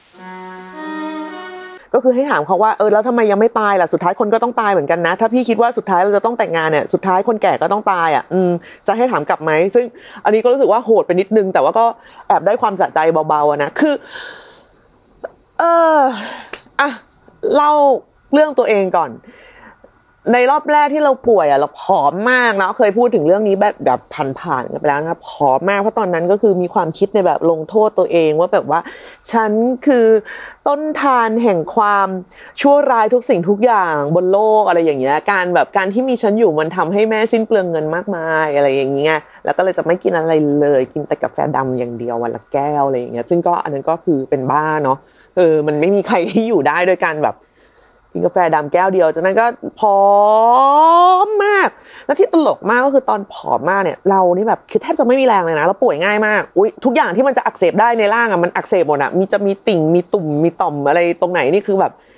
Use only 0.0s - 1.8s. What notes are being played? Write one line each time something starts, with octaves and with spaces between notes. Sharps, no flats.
F#3
G3 D#4
F#4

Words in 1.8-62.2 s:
ก็คือให้ถามเขาว่าเออแล้วทำไมยังไม่ตายล่ะสุดท้ายคนก็ต้องตายเหมือนกันนะ ถ้าพี่คิดว่าสุดท้ายเราจะต้องแต่งงานเนี่ยสุดท้ายคนแก่ก็ต้องตายอะอืมจะให้ถามกลับไหมซึ่งอันนี้ก็รู้สึกว่าโหดไปนิดนึง แต่ว่าก็แอบได้ความสะใจเบาๆนะคือเอออะเล่าเรื่องตัวเองก่อนในรอบแรกที่เราป่วยอะเราผอมมากนะเคยพูดถึงเรื่องนี้แบบแบบผ่านๆกันไปแล้วนะผอมมากเพราะตอนนั้นก็คือมีความคิดในแบบลงโทษตัวเองว่าแบบว่าฉันคือต้นทานแห่งความชั่วร้ายทุกสิ่งทุกอย่างบนโลกอะไรอย่างเงี้ยการแบบการที่มีฉันอยู่มันทำให้แม่สิ้นเปลืองเงินมากมายอะไรอย่างเงี้ยแล้วก็เลยจะไม่กินอะไรเลยกินแต่กาแฟดำอย่างเดียววันละแก้วอะไรอย่างเงี้ยซึ่งก็อันนั้นก็คือเป็นบ้าเนาะเออมันไม่มีใครที่อยู่ได้โดยการแบบกินกาแฟดำแก้วเดียวจากนั้นก็ผอมมากแล้วที่ตลกมากก็คือตอนผอมมากเนี่ย เรานี่แบบคือแทบจะไม่มีแรงเลยนะเราป่วยง่ายมากอุ้ยทุกอย่างที่มันจะอักเสบได้ในร่างอะมันอักเสบหมดอะมีจะมีติ่งมีตุ่มมีต่อมอะไรตรงไหนนี่คือแบบ